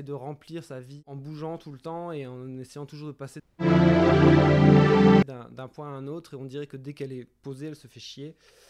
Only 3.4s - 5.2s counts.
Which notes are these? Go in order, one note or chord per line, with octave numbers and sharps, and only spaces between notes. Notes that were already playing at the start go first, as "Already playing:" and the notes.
F2 D3 F3 E4
G4
F2 D3 G3
A4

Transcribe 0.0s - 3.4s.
de remplir sa vie en bougeant tout le temps et en essayant toujours de passer